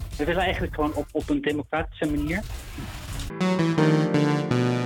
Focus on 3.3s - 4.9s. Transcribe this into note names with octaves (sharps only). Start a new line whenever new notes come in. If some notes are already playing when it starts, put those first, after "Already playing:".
Already playing: A2 E3 G3
F#3
E3
D#3 F3 A3 D4 G4 A#4
D3
B2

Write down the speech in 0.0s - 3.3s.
we willen eigenlijk gewoon op, op een democratische manier